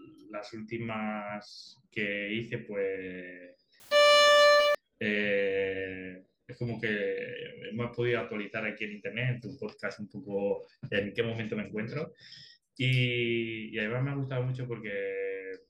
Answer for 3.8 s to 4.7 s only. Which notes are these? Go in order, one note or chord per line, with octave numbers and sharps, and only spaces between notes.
D5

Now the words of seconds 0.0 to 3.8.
las últimas que hice pues